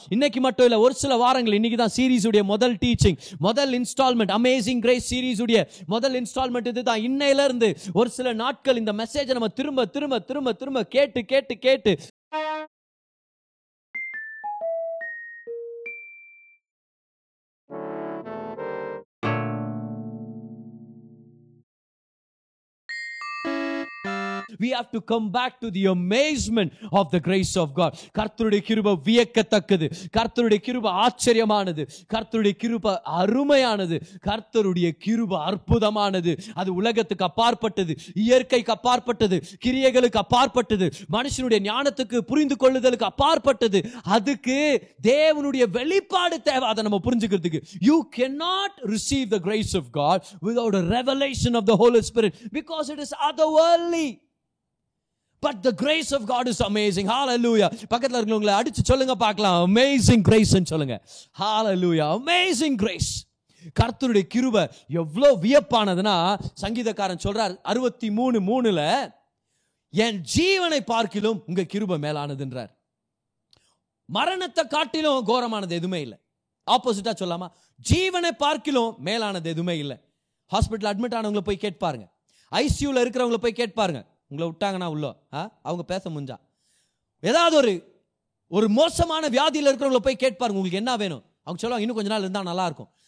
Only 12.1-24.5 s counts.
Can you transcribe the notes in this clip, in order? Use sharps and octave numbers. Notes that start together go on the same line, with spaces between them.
D#4
C7
A6
G#5
E5
A#6
A#4
D7
D3 F#3 A3 C#4 E4
G#1 E2 B2 A3
D#2 D3 G3 A4 A#4 C5
A#2 D3 A3 C#5
A#6 C7
D6
C#4 E4
G3 F5 E6 A6